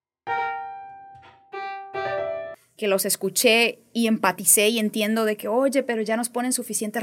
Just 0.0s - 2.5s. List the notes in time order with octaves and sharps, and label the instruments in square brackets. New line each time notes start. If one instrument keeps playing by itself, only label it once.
[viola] A#4 [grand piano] G5
[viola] G4
[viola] G4 [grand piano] E5
[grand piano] D5
E5